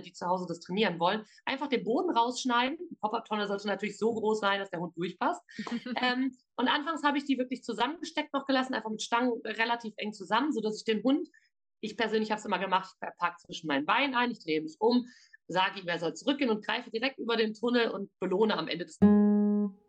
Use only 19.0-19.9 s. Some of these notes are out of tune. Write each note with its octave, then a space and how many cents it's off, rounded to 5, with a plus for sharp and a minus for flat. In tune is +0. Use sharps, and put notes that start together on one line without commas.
G#3 -5